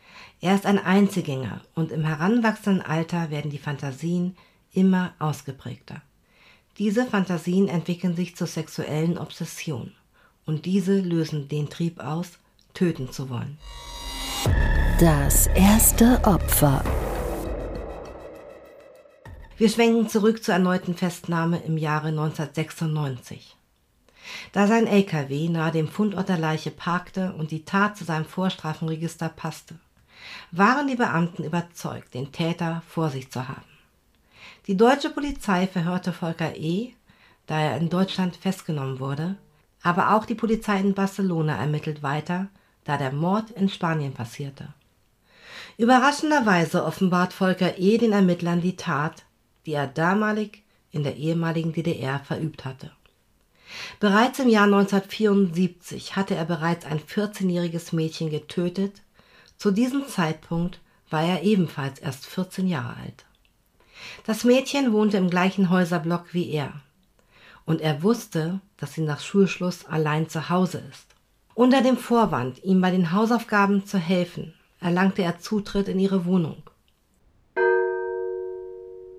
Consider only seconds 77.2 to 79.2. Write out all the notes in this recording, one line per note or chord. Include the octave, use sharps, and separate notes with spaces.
F#4 A#4 E5 A#5 G6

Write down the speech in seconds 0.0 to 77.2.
Er ist ein Einzelgänger und im heranwachsenden Alter werden die Fantasien immer ausgeprägter. Diese Fantasien entwickeln sich zur sexuellen Obsession und diese lösen den Trieb aus, töten zu wollen. Das erste Opfer. Wir schwenken zurück zur erneuten Festnahme im Jahre 1996. Da sein LKW nahe dem Fundort der Leiche parkte und die Tat zu seinem Vorstrafenregister passte, waren die Beamten überzeugt, den Täter vor sich zu haben. Die deutsche Polizei verhörte Volker E., da er in Deutschland festgenommen wurde, aber auch die Polizei in Barcelona ermittelt weiter, da der Mord in Spanien passierte. Überraschenderweise offenbart Volker E. den Ermittlern die Tat, die er damalig in der ehemaligen DDR verübt hatte. Bereits im Jahr 1974 hatte er bereits ein 14-jähriges Mädchen getötet. Zu diesem Zeitpunkt war er ebenfalls erst 14 Jahre alt. Das Mädchen wohnte im gleichen Häuserblock wie er. Und er wusste, dass sie nach Schulschluss allein zu Hause ist. Unter dem Vorwand, ihm bei den Hausaufgaben zu helfen, erlangte er Zutritt in ihre Wohnung.